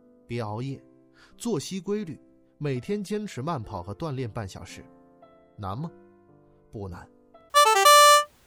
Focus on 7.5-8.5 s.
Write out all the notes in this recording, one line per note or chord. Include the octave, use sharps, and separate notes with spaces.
D5
A4
G4
D5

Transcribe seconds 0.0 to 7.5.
别熬夜，作息规律，每天坚持慢跑和锻炼半小时，难吗？不难，